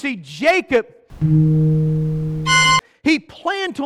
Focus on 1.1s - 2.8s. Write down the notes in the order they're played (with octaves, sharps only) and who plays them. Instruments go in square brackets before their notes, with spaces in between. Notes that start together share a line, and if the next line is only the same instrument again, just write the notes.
[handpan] D#3
[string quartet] C6 F#6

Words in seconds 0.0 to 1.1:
see, Jacob